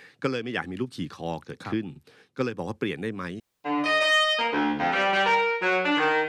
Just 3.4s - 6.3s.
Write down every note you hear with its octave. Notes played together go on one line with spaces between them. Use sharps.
D3
D#5
D#5
A#3
D2
F2
G3
G3
A#4
F#3
D4
D#3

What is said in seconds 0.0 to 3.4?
ก็เลยไม่อยากมีรูปขี่คอเกิดขึ้นก็เลยบอกว่าเปลี่ยนได้ไหม